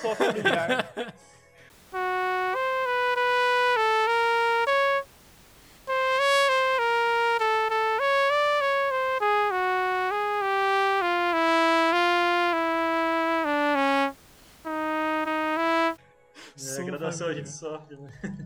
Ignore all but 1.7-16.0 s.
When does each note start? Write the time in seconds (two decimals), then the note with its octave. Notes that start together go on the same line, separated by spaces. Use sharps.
1.94 F#4
2.55 C5
2.86 B4
3.16 B4
3.77 A4
4.07 A#4
4.67 C#5
5.89 C5
6.19 C#5
6.49 C5
6.79 A#4
7.40 A4
7.70 A4
8.00 C#5
8.30 D5
8.61 C#5
8.91 C5
9.21 G#4
9.51 F#4
10.11 G#4
10.42 G4
11.02 F4
11.33 E4
11.93 F4
12.53 E4
13.45 D4
13.75 C#4
14.66 D#4
15.26 D#4
15.57 E4